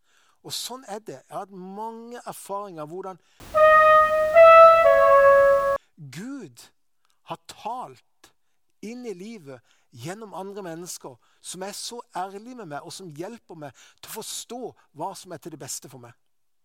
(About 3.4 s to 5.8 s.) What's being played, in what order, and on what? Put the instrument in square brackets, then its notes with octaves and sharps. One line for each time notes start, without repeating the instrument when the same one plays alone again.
[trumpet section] D#5
E5
C#5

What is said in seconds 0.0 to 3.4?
Og sånn er det. Jeg har hatt mange erfaringer av hvordan